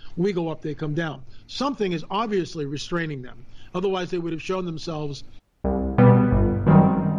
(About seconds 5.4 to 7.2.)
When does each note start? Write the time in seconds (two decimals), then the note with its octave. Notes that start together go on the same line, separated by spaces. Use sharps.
5.64 C2
5.98 B2 G3 B3
6.32 G1
6.66 F#2 D#3 G3 C4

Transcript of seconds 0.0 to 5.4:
We go up, they come down." Something is obviously restraining them. Otherwise, they would have shown themselves